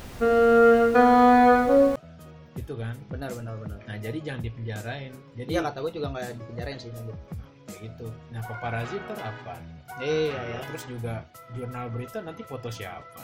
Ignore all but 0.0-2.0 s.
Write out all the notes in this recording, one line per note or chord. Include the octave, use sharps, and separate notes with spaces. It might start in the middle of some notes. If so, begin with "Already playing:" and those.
A#3
B3
C#4